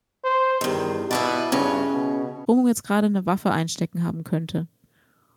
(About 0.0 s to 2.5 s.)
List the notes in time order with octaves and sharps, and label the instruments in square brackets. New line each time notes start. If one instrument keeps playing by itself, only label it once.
[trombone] C5
[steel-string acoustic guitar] E2 G2 [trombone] D#3
[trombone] B2 [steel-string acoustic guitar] E4 B4 D5
[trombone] G2 [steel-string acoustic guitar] C#3 C#4
[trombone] B2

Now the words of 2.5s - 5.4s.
rum jetzt gerade eine Waffe einstecken haben könnte.